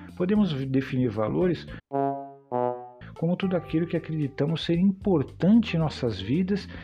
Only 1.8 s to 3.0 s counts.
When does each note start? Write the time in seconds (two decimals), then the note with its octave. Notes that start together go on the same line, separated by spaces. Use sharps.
1.93 C#3
2.51 B2